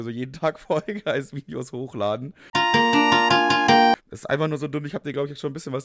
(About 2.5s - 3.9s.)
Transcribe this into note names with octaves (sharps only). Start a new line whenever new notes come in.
F4 A#5
A#3
D4
F4
F4 G#5
F4
A#3 G5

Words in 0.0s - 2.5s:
so jeden Tag Fall Guys Videos hochladen.